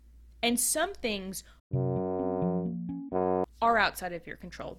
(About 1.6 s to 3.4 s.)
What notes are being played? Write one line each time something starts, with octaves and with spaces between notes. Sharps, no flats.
F#2 C3
F#3
C4
F3
A#3
C#4
F#2 C#4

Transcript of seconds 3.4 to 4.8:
are outside of your control.